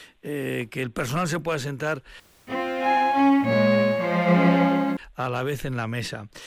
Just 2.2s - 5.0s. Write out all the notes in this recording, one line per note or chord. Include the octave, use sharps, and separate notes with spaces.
C4 F4
G#5
C#4
A#2 G#3 C#5
F3 G#3 C5
C#4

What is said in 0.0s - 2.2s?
que el personal se pueda sentar